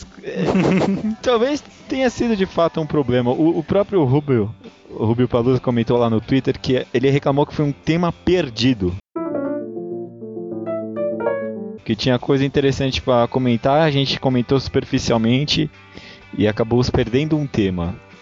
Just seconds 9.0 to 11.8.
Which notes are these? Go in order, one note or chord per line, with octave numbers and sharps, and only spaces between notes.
F3 E4
D4
A#2 C#4
A#2 D4
A3
F3
A#2
A#2
A3
F3
A2
A2 E5
A3
F3 D5
A2
A#4
A2 C#5
A3
G3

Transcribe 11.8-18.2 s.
que tinha coisa interessante pra comentar, a gente comentou superficialmente e acabou se perdendo um tema.